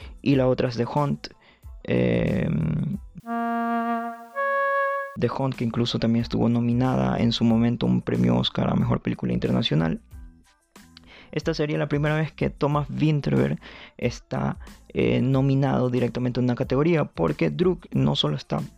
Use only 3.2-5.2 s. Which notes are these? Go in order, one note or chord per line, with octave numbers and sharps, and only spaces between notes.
A#3
C#5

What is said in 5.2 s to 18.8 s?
Hunt, que incluso también estuvo nominada en su momento un premio Oscar a Mejor Película Internacional. Esta sería la primera vez que Thomas Winterberg está eh, nominado directamente en una categoría, porque Druk no solo está